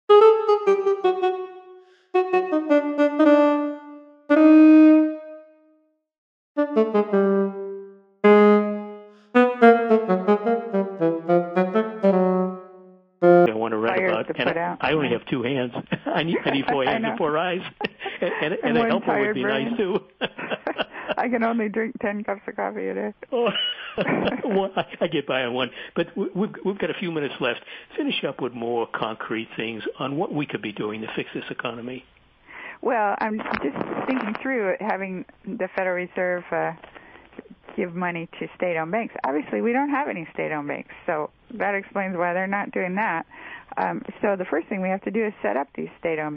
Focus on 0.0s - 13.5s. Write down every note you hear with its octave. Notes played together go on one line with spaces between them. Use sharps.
G#4
A4
G#4
G4
G4
F#4
F#4
F#4
F#4
D#4
D4
D4
D#4
D4
D4
D#4
D4
A3
G#3
G3
G#3
B3
A#3
A3
F#3
G#3
A#3
G3
E3
F3
F#3
A3
G3
F#3
F3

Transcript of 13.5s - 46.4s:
I want to write Fires about, to and I. I only have two hands. I need, I need four hands and four eyes, and, and, and, and a helper would be brain. nice too. I can only drink ten cups of coffee a day. Oh, well, I, I get by on one, but we've we've got a few minutes left. Finish up with more concrete things on what we could be doing to fix this economy. Well, I'm just thinking through having the Federal Reserve uh, give money to state-owned banks. Obviously, we don't have any state-owned banks, so that explains why they're not doing that. Um, so the first thing we have to do is set up these state-owned